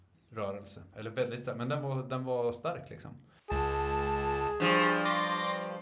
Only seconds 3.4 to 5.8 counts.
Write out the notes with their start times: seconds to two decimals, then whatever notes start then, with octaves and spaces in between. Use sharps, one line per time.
3.50 C#2 G#4 A5
4.60 G2 F3
5.05 C6 D6 A#6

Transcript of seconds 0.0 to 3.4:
rörelse. Eller väldigt stark, men den var, den var stark liksom.